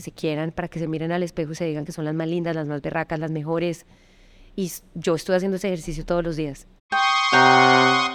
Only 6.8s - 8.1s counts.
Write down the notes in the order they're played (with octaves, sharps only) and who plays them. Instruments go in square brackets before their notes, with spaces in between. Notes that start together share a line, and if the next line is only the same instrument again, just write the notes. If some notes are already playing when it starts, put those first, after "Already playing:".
[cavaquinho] G5 [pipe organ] C6 C#6 D#6
[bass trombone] C3 [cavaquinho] C#5 G5 A#5 [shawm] F#5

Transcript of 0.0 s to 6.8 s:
se quieran, para que se miren al espejo y se digan que son las más lindas, las más berracas, las mejores. Y yo estoy haciendo ese ejercicio todos los días.